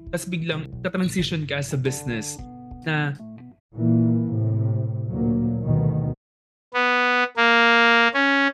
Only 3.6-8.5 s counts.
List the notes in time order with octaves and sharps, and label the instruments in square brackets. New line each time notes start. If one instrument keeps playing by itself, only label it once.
[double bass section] A#2 E3 A#3
A2 C3
D2 A#2 F#3 A#3
D2 G2 B2 D#3
[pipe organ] B3
A#3
C#4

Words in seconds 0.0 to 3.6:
tapos biglang ka-transition ka sa business na